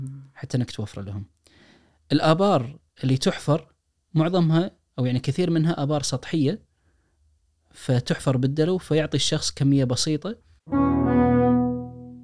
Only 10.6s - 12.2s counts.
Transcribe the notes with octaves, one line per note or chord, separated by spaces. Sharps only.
E2 B2 C#4
B3